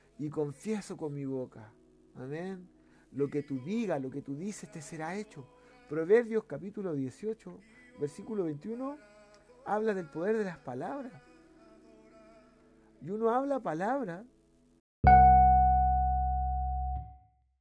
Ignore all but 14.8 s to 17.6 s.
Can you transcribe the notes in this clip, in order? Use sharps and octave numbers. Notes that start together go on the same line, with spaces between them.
C2 F#5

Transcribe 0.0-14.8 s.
y confieso con mi boca. Amén. Lo que tú digas, lo que tú dices, te será hecho. Proverbios capítulo 18, versículo 21, habla del poder de las palabras. Y uno habla palabra